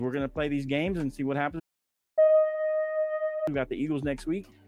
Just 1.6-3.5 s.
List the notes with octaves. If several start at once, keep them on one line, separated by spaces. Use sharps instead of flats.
D#5